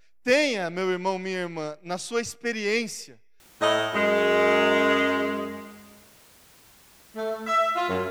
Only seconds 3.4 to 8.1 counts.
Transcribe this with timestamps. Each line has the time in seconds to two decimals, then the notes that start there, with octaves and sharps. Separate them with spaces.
3.61 A2 D#5
3.94 F#2 G#3
7.16 A3
7.47 E5
7.76 F4
7.88 F#2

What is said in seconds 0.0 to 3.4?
Tenha, meu irmão, minha irmã, na sua experiência